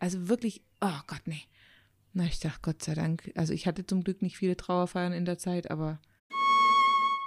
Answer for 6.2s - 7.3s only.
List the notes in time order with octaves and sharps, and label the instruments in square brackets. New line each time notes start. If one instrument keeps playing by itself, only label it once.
[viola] C#6